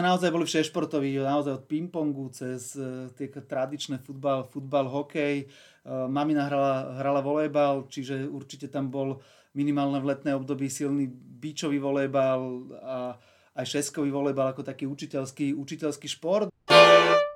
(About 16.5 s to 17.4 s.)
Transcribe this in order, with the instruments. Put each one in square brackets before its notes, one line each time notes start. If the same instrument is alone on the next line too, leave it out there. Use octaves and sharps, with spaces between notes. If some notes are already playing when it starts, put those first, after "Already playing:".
[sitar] E2 A3 F4 [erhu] D5